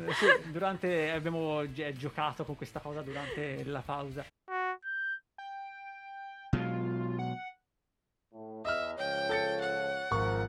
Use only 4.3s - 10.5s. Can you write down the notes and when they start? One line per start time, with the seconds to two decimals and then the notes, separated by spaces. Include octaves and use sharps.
4.50 F#4
4.85 G6
5.38 G5
6.53 B2 F#3 G#3 F4
7.19 F#5
8.33 A2
8.65 E2 D#5 E5 F6
8.98 C#2 F3 C#5 G5
9.29 A4 A6 C#7
9.61 F#5
10.11 G#1 F3 A#4 C#6